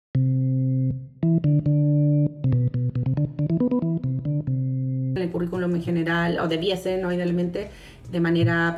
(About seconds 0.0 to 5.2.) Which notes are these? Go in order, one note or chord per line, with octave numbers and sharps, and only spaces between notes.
C3
E3
D3
D3
C3
B2
B2
B2
C3
D3
D3
E3
B3
B3
E3
C3
D3
C3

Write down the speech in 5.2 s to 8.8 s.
en el currículum en general, o debiese, ¿no? Idealmente, de manera